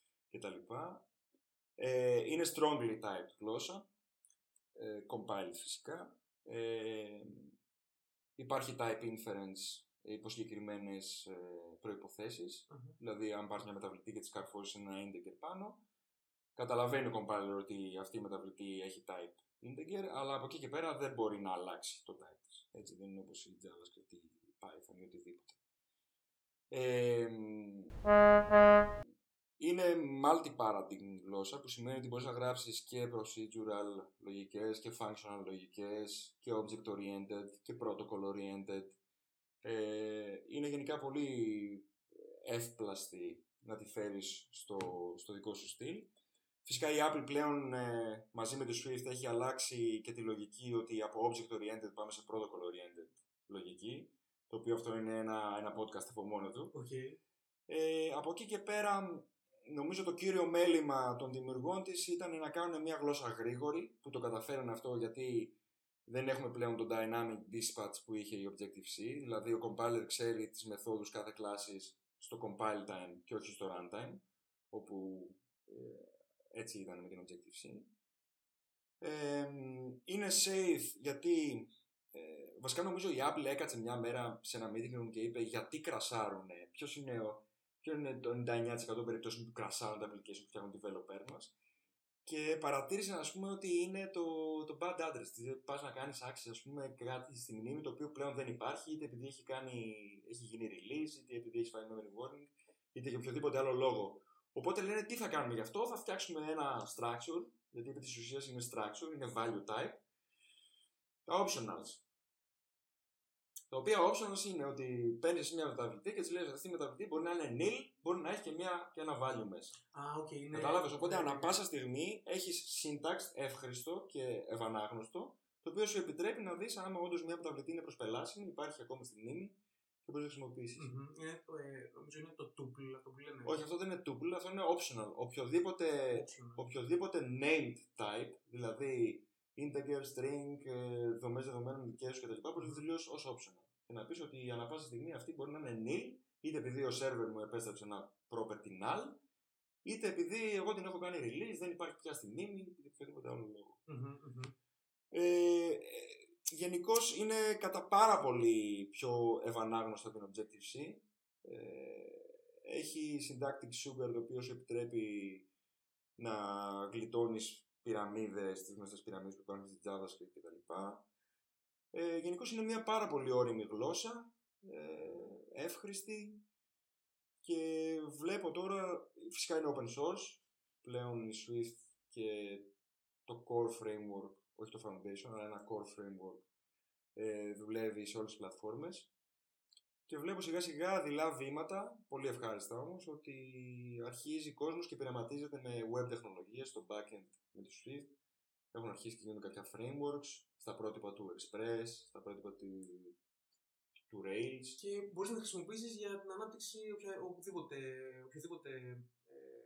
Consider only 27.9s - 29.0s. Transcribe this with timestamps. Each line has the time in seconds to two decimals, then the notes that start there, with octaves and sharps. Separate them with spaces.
28.07 G#3
28.51 G#3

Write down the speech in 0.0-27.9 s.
κτλ. Ε, είναι strongly typed γλώσσα. Ε, compiled φυσικά. Ε, υπάρχει type inference υπό συγκεκριμένες ε, προποθέσει. Μμμ. Δηλαδή, αν πάρεις μια μεταβλητή και της καρφώσεις ένα integer πάνω, καταλαβαίνει ο compiler ότι αυτή η μεταβλητή έχει type integer, αλλά από εκεί και πέρα δεν μπορεί να αλλάξει το type της. Έτσι, δεν είναι όπως η JavaScript, η Python ή οτιδήποτε. Ε,